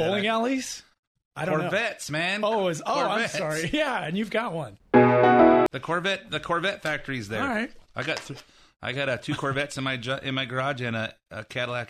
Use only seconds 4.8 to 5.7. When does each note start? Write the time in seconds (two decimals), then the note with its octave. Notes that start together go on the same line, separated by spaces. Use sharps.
4.94 B2 G#4
5.23 F#4
5.39 E4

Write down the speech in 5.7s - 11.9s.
The Corvette, the Corvette factory's there. All right. I got, th- I got uh, two Corvettes in my ju- in my garage and a, a Cadillac